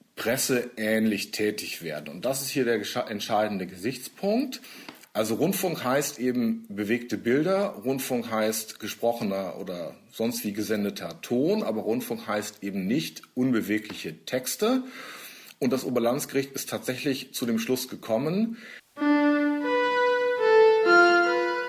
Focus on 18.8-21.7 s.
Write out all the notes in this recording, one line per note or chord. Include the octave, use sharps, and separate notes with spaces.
D4
B4
A4
F4 F6
B4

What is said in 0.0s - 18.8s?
presseähnlich tätig werden. Und das ist hier der entscheidende Gesichtspunkt. Also Rundfunk heißt eben bewegte Bilder, Rundfunk heißt gesprochener oder sonst wie gesendeter Ton, aber Rundfunk heißt eben nicht unbewegliche Texte. Und das Oberlandesgericht ist tatsächlich zu dem Schluss gekommen,